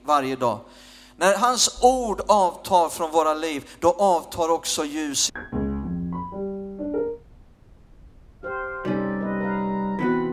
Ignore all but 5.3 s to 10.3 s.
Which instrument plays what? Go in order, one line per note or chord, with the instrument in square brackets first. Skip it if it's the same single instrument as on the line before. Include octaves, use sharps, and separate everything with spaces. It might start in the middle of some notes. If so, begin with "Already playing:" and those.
[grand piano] G#6
C#2
F2
B5
G3
D4
A#4
[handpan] G4 C5 [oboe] F5
[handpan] C3 D#4 A4 [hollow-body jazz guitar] G3 C#4 [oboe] D5
[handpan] B4 D#5
[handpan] B4 F5 [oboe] A#5
[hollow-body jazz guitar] E3 B3 F#4 [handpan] C4 B4 [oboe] B5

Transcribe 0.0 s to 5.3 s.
varje dag. När hans ord avtar från våra liv, då avtar också ljus